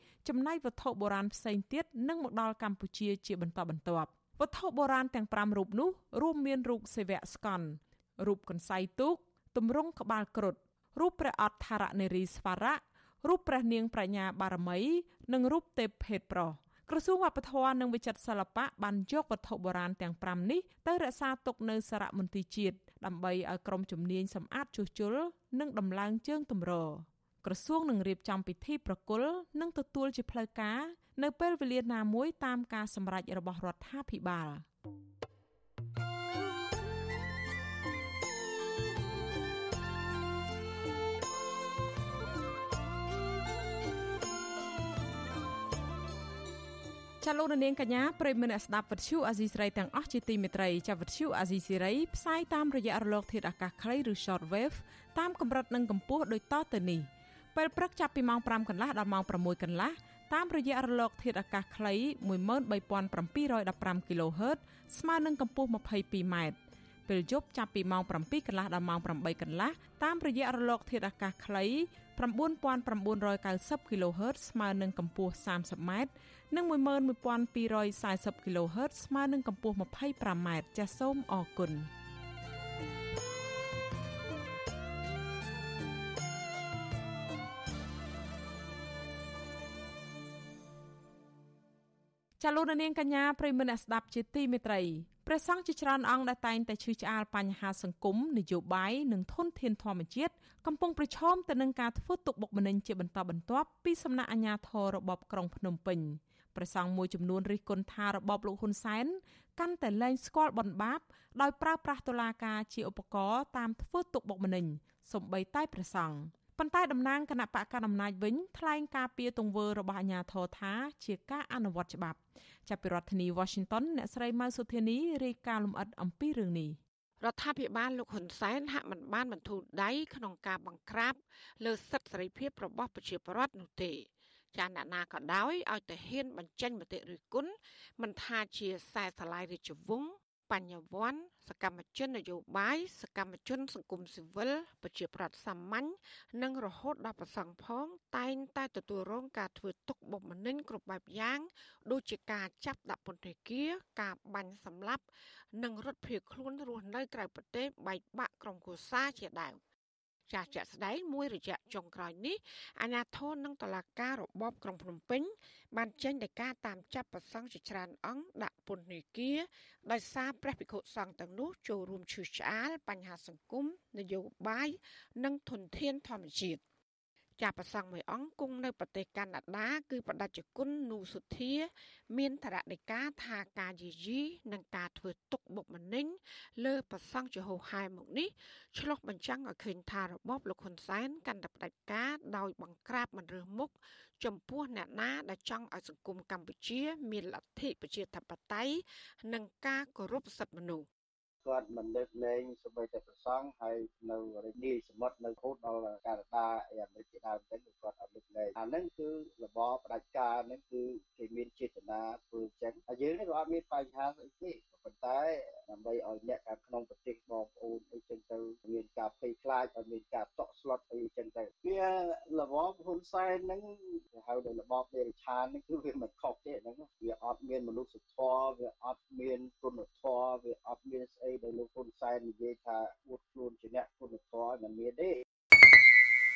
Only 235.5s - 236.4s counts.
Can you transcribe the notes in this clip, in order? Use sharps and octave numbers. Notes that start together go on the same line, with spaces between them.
C#7
C7
B6